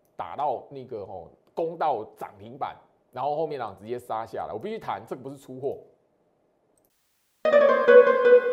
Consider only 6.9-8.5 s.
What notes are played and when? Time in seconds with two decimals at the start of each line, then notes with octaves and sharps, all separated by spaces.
7.45 D#5
7.53 D5
7.61 C#5
7.69 C5
7.88 B4 C#5
8.07 C5
8.25 B4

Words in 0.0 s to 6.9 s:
打到那个吼攻到涨停板，然后后面呢直接杀下来，我必须谈，这个不是出货，